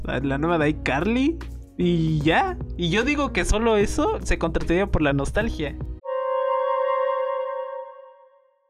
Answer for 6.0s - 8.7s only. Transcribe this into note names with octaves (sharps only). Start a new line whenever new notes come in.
C5 C#5 A#5 C#6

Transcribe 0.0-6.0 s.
Ah, La nueva de iCarly. Y ya. Y yo digo que solo eso se contrataría por la nostalgia.